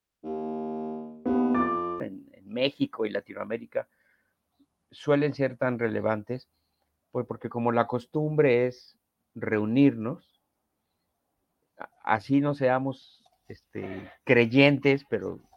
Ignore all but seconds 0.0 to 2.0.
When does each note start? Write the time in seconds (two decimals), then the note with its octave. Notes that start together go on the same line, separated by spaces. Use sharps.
0.24 D#2
1.26 D#2 B3
1.54 F2 D6 A6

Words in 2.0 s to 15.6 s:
En, México y Latinoamérica suelen ser tan relevantes, pues porque como la costumbre es reunirnos, así no seamos este, creyentes, pero